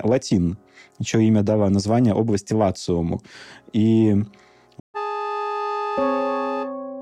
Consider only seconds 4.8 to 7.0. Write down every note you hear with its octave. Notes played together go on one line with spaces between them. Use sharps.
G#4 A5
C4 C#5